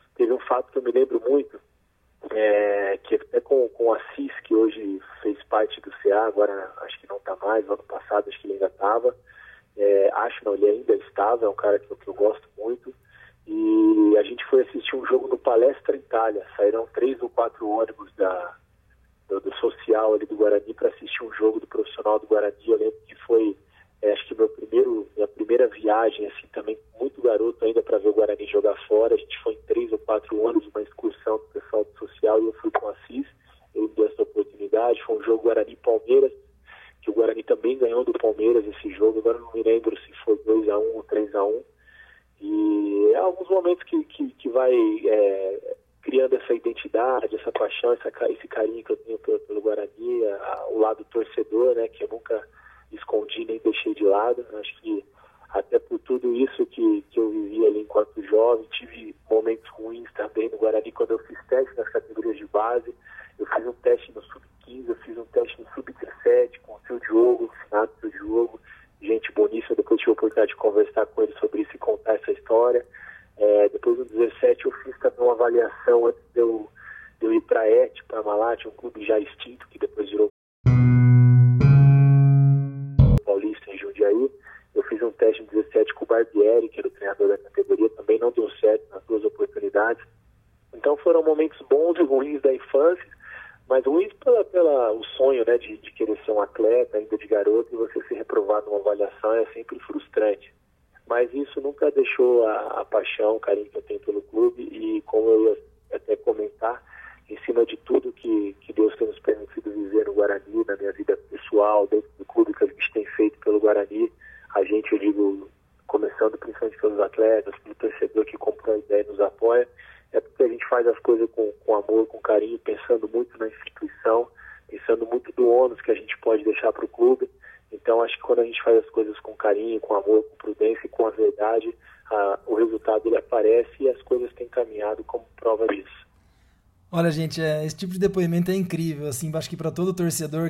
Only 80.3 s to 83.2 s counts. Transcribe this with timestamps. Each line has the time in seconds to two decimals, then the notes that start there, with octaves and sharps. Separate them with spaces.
80.66 B2
81.60 C#3
82.98 F1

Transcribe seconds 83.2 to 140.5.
Paulista em Jundiaí. Eu fiz um teste no 17 com o Barbieri, que era o treinador da categoria, também não deu certo nas duas oportunidades. Então foram momentos bons e ruins da infância, Mas ruins pela, pela o sonho, né, de, de querer ser um atleta ainda de garoto e você ser reprovado numa avaliação é sempre frustrante. Mas isso nunca deixou a, a paixão, o carinho que eu tenho pelo clube e como eu ia até comentar, em cima de tudo que, que Deus tem nos permitido viver no Guarani, na minha vida pessoal, dentro do clube que a gente tem feito pelo Guarani, a gente, eu digo, começando principalmente pelos atletas, pelo torcedor que comprou a ideia e nos apoia, é porque a gente faz as coisas com, com amor, com carinho, pensando muito na instituição, pensando muito do ônus que a gente pode deixar para o clube. Então, acho que quando a gente faz as coisas com carinho, com amor, com prudência e com a verdade, a, o resultado ele aparece e as coisas têm caminhado como prova disso. Olha, gente, é, esse tipo de depoimento é incrível, assim, acho que para todo torcedor